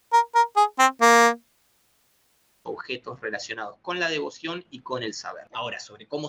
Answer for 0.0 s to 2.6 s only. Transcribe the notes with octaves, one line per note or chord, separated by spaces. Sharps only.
A#4
A#4
G#4
C4
A#3